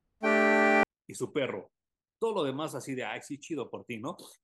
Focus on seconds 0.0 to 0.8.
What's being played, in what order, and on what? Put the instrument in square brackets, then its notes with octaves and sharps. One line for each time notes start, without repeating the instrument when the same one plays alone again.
[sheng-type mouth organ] A3 D4 G4 G5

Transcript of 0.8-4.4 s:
y su perro. Todo lo demás así de, ay, sí, chido por ti, ¿no?